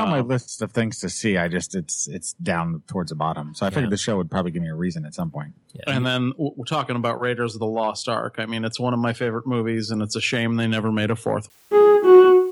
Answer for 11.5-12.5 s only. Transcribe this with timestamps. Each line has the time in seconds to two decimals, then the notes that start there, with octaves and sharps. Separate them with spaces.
11.72 G#4
12.05 F#4